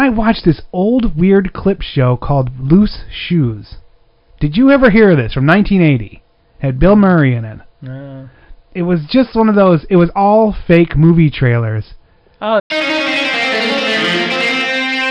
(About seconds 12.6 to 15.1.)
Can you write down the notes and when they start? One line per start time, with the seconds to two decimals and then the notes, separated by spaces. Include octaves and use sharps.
12.72 D#4
12.82 C#4
12.90 D#4
12.99 C#4
13.08 C4
13.16 C#4
13.25 C4
13.34 A#3
13.43 C4
13.53 A3
13.61 A#3
13.70 C#4
13.78 C4
13.87 A3
13.97 D#3
14.05 F3
14.14 A#3
14.32 C4
14.41 A#3
14.49 C4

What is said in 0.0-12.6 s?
I watched this old weird clip show called Loose Shoes. Did you ever hear of this? From 1980. It Had Bill Murray in it. No. It was just one of those. It was all fake movie trailers. Oh,